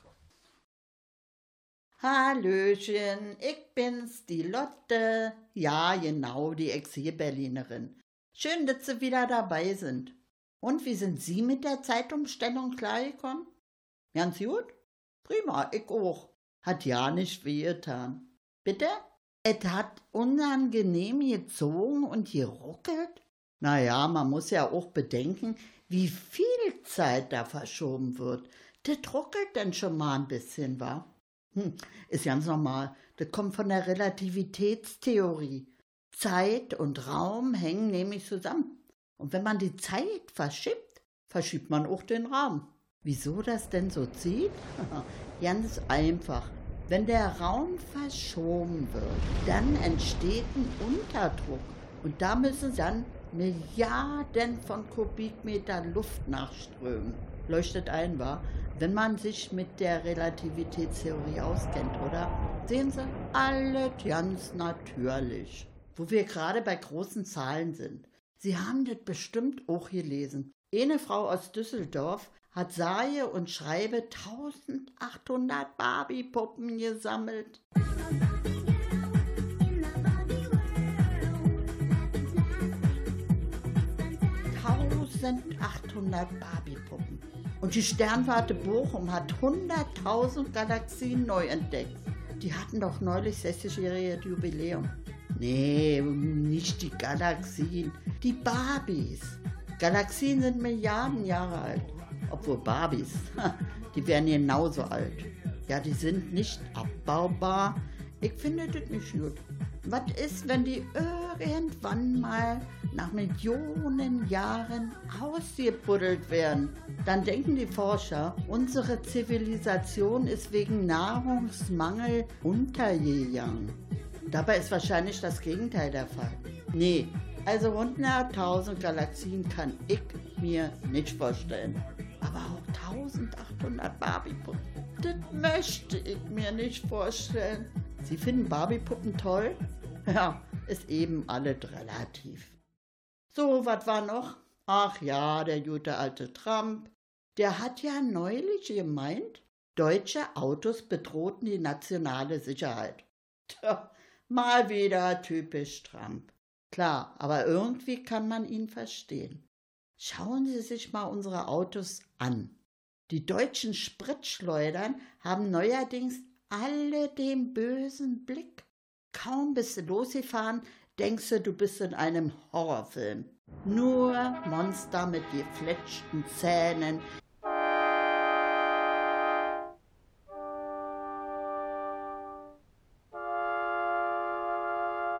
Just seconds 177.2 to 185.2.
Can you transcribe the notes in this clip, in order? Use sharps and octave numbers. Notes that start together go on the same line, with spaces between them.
D4 F4 G#4 D#5 G5
D4 G4 D5
F4 G#4 D5 F5